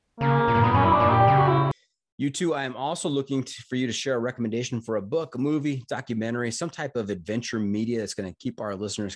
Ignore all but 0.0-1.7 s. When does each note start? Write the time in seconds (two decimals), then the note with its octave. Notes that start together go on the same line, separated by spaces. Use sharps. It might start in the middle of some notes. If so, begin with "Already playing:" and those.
0.20 C#3 A#3
0.48 A#2
0.55 G2
0.63 A#2 B3
0.74 F#2 C#4
0.84 E4
0.92 D4
1.00 A#2
1.10 G4
1.27 C#3 G4
1.37 F#4
1.48 E4